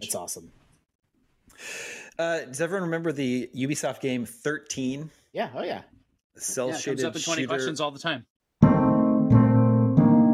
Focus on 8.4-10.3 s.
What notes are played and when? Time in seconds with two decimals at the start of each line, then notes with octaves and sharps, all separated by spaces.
8.62 D#3 A3 C4
9.30 A#2 A3 C4
9.97 D#3 A#3 D4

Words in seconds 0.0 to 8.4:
It's awesome. uh, does everyone remember the Ubisoft game 13? Yeah, oh yeah. Cell yeah, it comes shaded up in 20 shooter questions all the time.